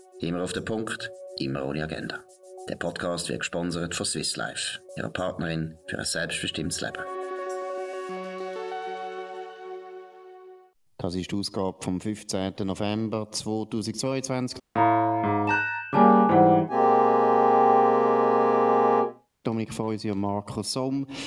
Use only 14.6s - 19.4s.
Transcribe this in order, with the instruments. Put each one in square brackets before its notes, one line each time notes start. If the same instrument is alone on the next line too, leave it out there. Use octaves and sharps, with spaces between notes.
[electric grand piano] A2 [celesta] F5 A#5 B5
[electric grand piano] G#2
[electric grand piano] A5 A#5 F#6 [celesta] G6 E7
[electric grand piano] C#3 G3 A#3 [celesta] G#5 A5 D6
[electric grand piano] G#2 E3 G3 [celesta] C5 F#5
[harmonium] B2 G#3 A#3 C4 G4 G#5